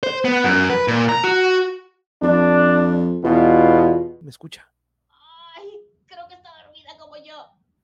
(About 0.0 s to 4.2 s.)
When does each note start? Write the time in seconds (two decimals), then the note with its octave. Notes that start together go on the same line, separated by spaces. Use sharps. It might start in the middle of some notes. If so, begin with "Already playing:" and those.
0.03 C5
0.25 B3
0.44 F#2
0.70 B4
0.88 A#2
1.09 A#5
1.24 F#4
2.22 F2 D4
3.24 E2 B2 F4